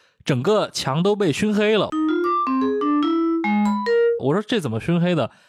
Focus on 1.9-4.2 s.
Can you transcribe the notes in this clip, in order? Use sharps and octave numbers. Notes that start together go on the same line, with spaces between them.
D#4
F4
D6
C4
G#4
D4
E4
G#3
B5
A#4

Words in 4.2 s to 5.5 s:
我说这怎么熏黑的？